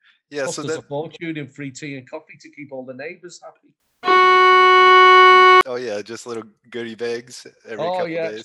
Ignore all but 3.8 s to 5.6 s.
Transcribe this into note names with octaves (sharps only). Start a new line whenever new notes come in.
F#4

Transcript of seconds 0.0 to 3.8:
Yeah. Cost So us that, a fortune in free tea and coffee to keep all the neighbours happy.